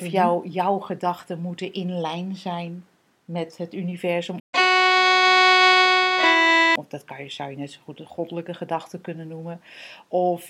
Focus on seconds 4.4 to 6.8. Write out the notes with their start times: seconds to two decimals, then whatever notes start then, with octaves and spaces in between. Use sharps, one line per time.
4.55 F#4
6.20 E4